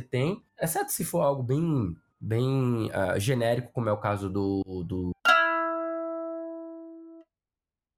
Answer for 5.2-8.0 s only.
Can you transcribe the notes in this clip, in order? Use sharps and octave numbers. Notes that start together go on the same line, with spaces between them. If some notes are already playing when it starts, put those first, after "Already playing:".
E4 F6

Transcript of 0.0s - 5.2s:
tem, exceto se for algo bem bem uh, genérico, como é o caso do, do,